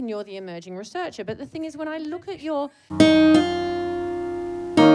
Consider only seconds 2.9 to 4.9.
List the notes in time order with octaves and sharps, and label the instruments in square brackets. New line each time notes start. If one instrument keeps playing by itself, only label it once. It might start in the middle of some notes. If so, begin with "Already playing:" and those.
Already playing: [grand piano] F#2 D#3
[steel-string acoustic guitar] D#4
F4
[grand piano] D#3 A#3 C#4 [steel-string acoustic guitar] D#4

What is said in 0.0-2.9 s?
and you're the emerging researcher. But the thing is, when I look at your